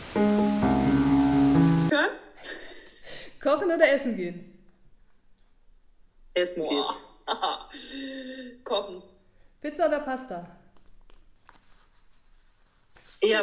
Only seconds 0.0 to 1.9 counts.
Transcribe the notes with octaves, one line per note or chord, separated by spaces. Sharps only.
G#3
G#3
C2
C#3
C#3
C#3
E3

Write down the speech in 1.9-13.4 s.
hören? Kochen oder essen gehen? Essen Boah. gehen. Kochen. Pizza oder Pasta? Eher